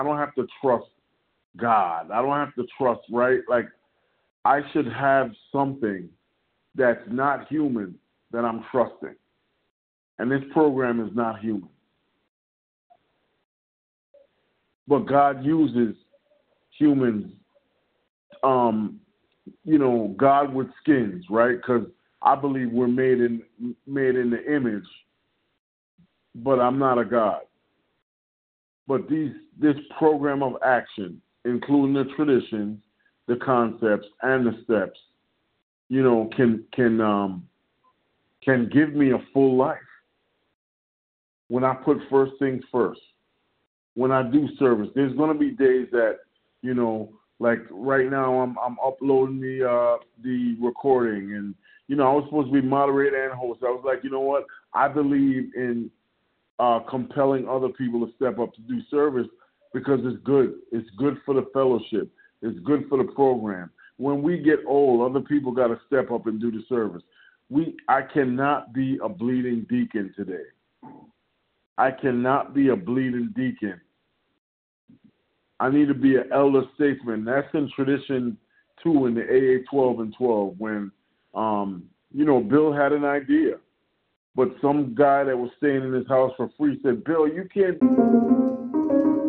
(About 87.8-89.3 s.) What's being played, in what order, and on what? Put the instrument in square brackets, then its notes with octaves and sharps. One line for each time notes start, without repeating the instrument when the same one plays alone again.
[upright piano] C4
A#3
A#3
C4
D#4
C#4
D#4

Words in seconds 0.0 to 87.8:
I don't have to trust God. I don't have to trust, right? Like I should have something that's not human that I'm trusting. And this program is not human. But God uses humans, um, you know, God with skins, right? Because I believe we're made in made in the image, but I'm not a God. But these this program of action, including the traditions, the concepts, and the steps, you know, can can um, can give me a full life when I put first things first. When I do service, there's gonna be days that, you know, like right now I'm I'm uploading the uh the recording and you know, I was supposed to be moderator and host. I was like, you know what? I believe in uh compelling other people to step up to do service because it's good. It's good for the fellowship. It's good for the program. When we get old, other people got to step up and do the service. We I cannot be a bleeding deacon today. I cannot be a bleeding deacon. I need to be an elder statesman. That's in tradition two in the AA 12 and 12 when, um, you know, Bill had an idea. But some guy that was staying in his house for free said, Bill, you can't